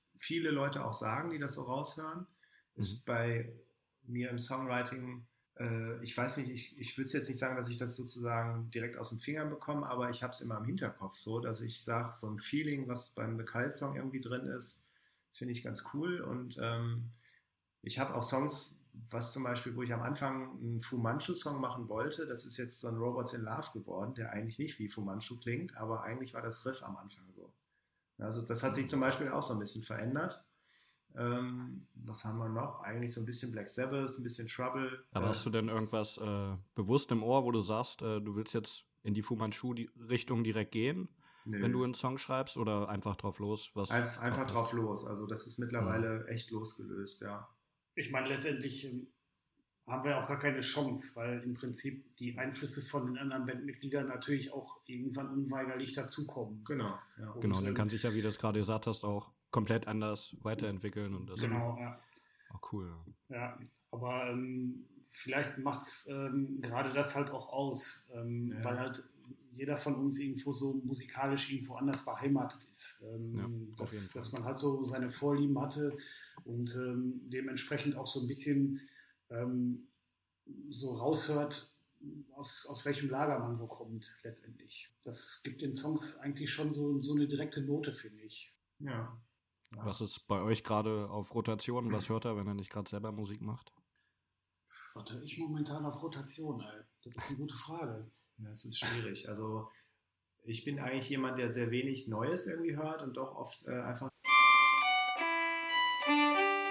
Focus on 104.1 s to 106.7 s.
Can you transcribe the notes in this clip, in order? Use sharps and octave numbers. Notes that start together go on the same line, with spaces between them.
C6 D6
F#5
E4
B5
D4 D5
G4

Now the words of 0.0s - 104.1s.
viele Leute auch sagen, die das so raushören, ist mhm. bei mir im Songwriting, äh, ich weiß nicht, ich, ich würde jetzt nicht sagen, dass ich das sozusagen direkt aus den Fingern bekomme, aber ich habe es immer im Hinterkopf so, dass ich sage, so ein Feeling, was beim The Cult Song irgendwie drin ist, finde ich ganz cool und ähm, ich habe auch Songs, was zum Beispiel, wo ich am Anfang einen Fu Manchu-Song machen wollte, das ist jetzt so ein Robots in Love geworden, der eigentlich nicht wie Fu Manchu klingt, aber eigentlich war das Riff am Anfang so. Also das hat sich zum Beispiel auch so ein bisschen verändert. Ähm, was haben wir noch? Eigentlich so ein bisschen Black Sabbath, ein bisschen Trouble. Aber äh, hast du denn irgendwas äh, bewusst im Ohr, wo du sagst, äh, du willst jetzt in die Fu Manchu-Richtung direkt gehen, Nö. wenn du einen Song schreibst oder einfach drauf los? Was Einf einfach drauf los. Also das ist mittlerweile mhm. echt losgelöst, ja ich meine, letztendlich ähm, haben wir auch gar keine Chance, weil im Prinzip die Einflüsse von den anderen Bandmitgliedern natürlich auch irgendwann unweigerlich dazukommen. Genau. Ja. Und, genau, dann kann sich ja, wie du es gerade gesagt hast, auch komplett anders weiterentwickeln und das genau, ja. auch cool. Ja, aber ähm, vielleicht macht es ähm, gerade das halt auch aus, ähm, ja. weil halt jeder von uns irgendwo so musikalisch irgendwo anders beheimatet ist. Ähm, ja, dass, dass, man halt so seine Vorlieben hatte und ähm, dementsprechend auch so ein bisschen ähm, so raushört, aus, aus welchem Lager man so kommt, letztendlich. Das gibt den Songs eigentlich schon so, so eine direkte Note, finde ich. Ja. Ja. Was ist bei euch gerade auf Rotation? Was hört er, wenn er nicht gerade selber Musik macht? Was höre ich momentan auf Rotation, ey? Das ist eine gute Frage. Ja, das ist schwierig. Also ich bin eigentlich jemand, der sehr wenig Neues irgendwie hört und doch oft äh, einfach